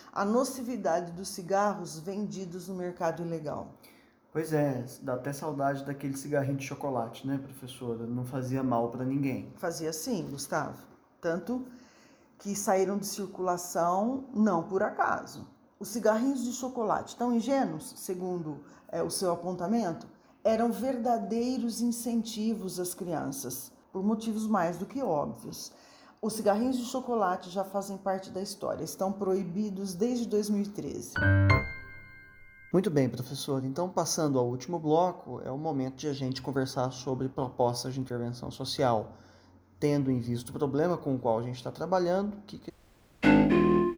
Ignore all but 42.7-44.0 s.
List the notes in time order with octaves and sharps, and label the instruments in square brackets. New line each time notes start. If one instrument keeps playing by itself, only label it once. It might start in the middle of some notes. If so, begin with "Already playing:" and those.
[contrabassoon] G#1 [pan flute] D4
[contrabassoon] E1 [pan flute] F4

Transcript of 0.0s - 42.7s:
a nocividade dos cigarros vendidos no mercado ilegal. Pois é, dá até saudade daquele cigarrinho de chocolate, né, professora? Não fazia mal para ninguém. Fazia sim, Gustavo. Tanto que saíram de circulação não por acaso. Os cigarrinhos de chocolate, tão ingênuos, segundo é, o seu apontamento, eram verdadeiros incentivos às crianças, por motivos mais do que óbvios. Os cigarrinhos de chocolate já fazem parte da história, estão proibidos desde 2013. Muito bem, professor. Então, passando ao último bloco, é o momento de a gente conversar sobre propostas de intervenção social. Tendo em vista o problema com o qual a gente está trabalhando, o que, que